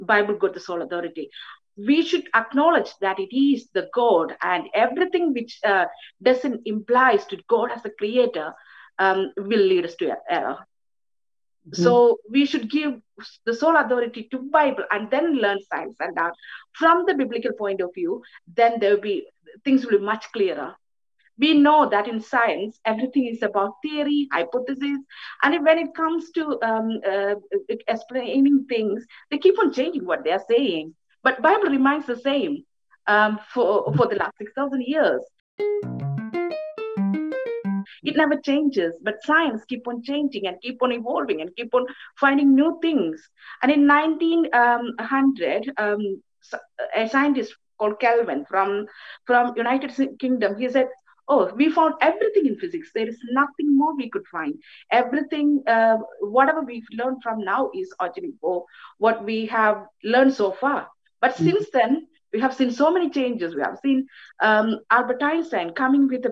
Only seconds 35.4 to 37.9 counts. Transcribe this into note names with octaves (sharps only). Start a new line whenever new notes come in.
G#4
B1
C#3
A3
F4
D#5
A4
G3
D#4
C5
A#4
G3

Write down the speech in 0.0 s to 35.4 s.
Bible got the sole authority. We should acknowledge that it is the God, and everything which uh, doesn't implies to God as a creator um, will lead us to error. Mm-hmm. So we should give the sole authority to Bible and then learn science and art from the biblical point of view. Then there will be things will be much clearer. We know that in science everything is about theory, hypothesis, and when it comes to um, uh, explaining things, they keep on changing what they are saying. But Bible remains the same um, for, for the last 6,000 years.